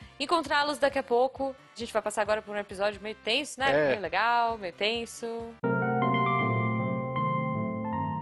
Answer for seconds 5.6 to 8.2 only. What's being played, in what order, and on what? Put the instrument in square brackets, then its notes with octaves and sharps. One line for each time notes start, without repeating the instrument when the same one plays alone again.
[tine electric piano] C3 F#3 A3 C4 A#4
F#5
C3 F#3 A#3 C6
C6
D6
A#2 A3 C4 C6
C3 F#3 C4
C3 D#3 A3 C4 C6
A2 F#3 A3 C4
A5
G2 D#3 F#3 A#5